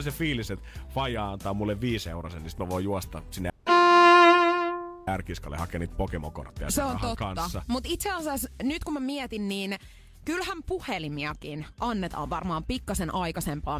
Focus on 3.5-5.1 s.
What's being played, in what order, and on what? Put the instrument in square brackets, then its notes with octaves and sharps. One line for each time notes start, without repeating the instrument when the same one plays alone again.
[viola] F4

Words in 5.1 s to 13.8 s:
ärkiskalle hakemaan niitä Pokemon-kortteja Se on totta. kanssa. Mutta itse asiassa nyt kun mä mietin, niin kyllähän puhelimiakin annetaan varmaan pikkasen aikaisempaa,